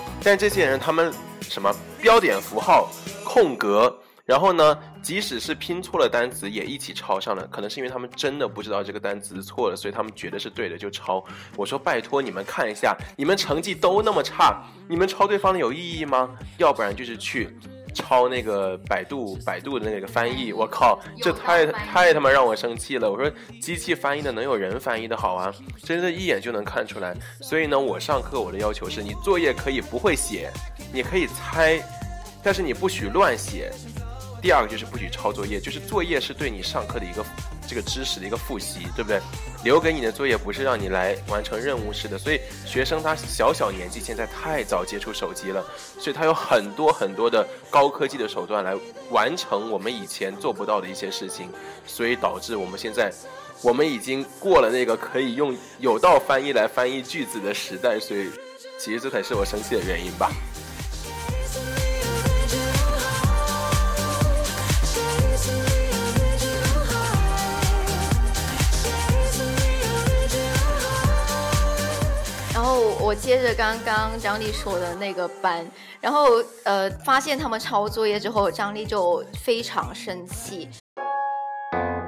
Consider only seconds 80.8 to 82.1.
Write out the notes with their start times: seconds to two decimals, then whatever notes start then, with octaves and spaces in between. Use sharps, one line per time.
80.97 C#5 G#5
81.72 F2 B3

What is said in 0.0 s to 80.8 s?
但这些人他们什么标点符号、空格。然后呢，即使是拼错了单词，也一起抄上了。可能是因为他们真的不知道这个单词是错了，所以他们觉得是对的就抄。我说拜托你们看一下，你们成绩都那么差，你们抄对方的有意义吗？要不然就是去抄那个百度百度的那个翻译。我靠，这太太他妈让我生气了。我说机器翻译的能有人翻译的好啊？真的，一眼就能看出来。所以呢，我上课我的要求是你作业可以不会写，你可以猜，但是你不许乱写。第二个就是不许抄作业，就是作业是对你上课的一个这个知识的一个复习，对不对？留给你的作业不是让你来完成任务式的，所以学生他小小年纪现在太早接触手机了，所以他有很多很多的高科技的手段来完成我们以前做不到的一些事情，所以导致我们现在我们已经过了那个可以用有道翻译来翻译句子的时代，所以其实这才是我生气的原因吧。我接着刚刚张丽说的那个班，然后呃，发现他们抄作业之后，张丽就非常生气。